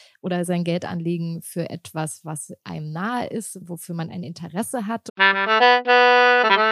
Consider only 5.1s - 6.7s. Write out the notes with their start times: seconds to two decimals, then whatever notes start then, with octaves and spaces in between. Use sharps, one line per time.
5.19 G3
5.33 G3
5.47 A3
5.60 B3
5.88 B3
6.44 A3
6.50 G3
6.56 A3